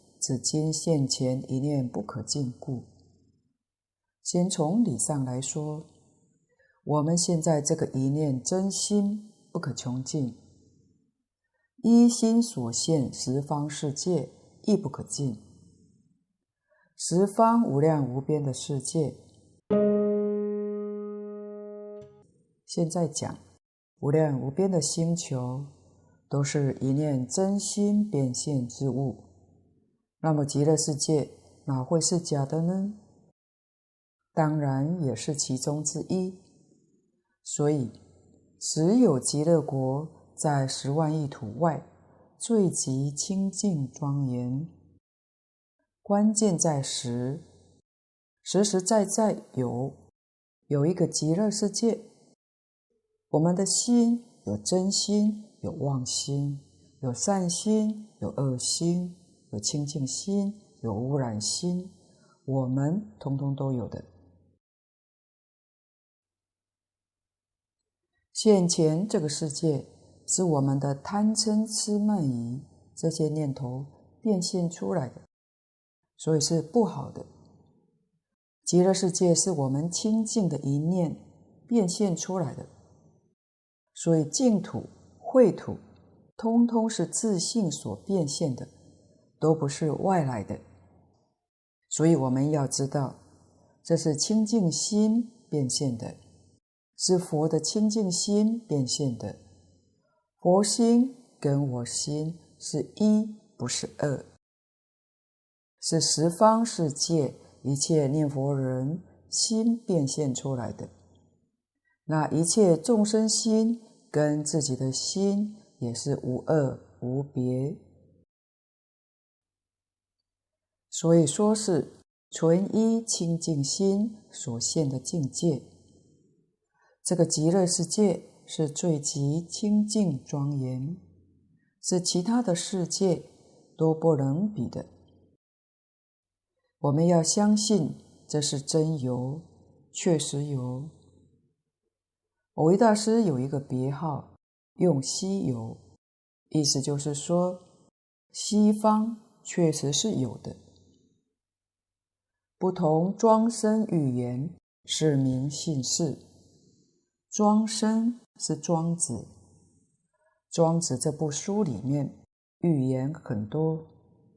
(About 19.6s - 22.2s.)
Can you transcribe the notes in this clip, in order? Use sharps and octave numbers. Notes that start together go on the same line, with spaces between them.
G#3 D#5